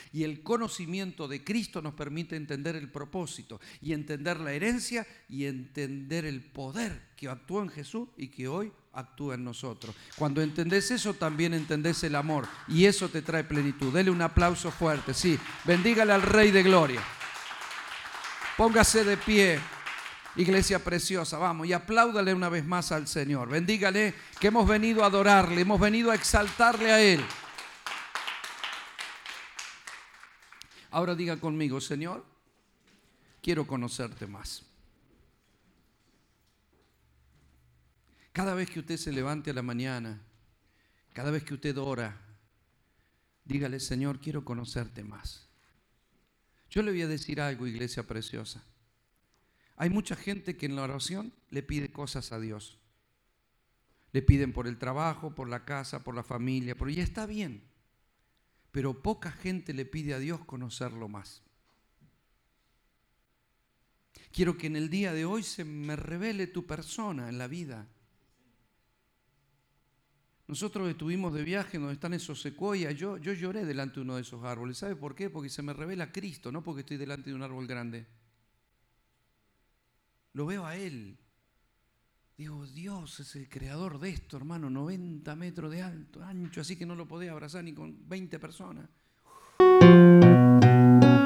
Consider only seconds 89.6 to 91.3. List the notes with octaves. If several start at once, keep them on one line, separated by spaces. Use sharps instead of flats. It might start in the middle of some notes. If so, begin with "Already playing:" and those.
Already playing: F#4
F3
B2
B2
C#4